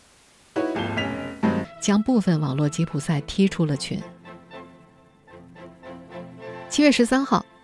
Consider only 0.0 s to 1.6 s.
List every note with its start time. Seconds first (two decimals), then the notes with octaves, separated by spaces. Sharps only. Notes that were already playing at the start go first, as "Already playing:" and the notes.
0.56 D#4 E4 F#4 B4 C#5
0.75 D#1 G#1 F3 G7
0.96 F1 B1 C#4 B6 F7
1.43 G2 D#3 F#3 G#3 C4 D#4